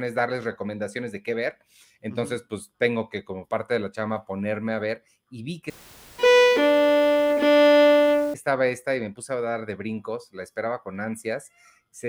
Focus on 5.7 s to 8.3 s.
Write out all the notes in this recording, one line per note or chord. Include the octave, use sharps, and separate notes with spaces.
B4
D4
D4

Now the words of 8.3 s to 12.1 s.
estaba esta y me puse a dar de brincos, la esperaba con ansias. Se